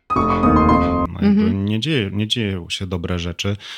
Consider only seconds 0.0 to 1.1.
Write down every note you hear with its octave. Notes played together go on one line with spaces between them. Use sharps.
D#6
F1 C#6
C#6
D#2 D#3 D#6
C6
F2 C6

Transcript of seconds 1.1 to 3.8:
No, mm-hmm. nie, dzieje, nie dzieją się dobre rzeczy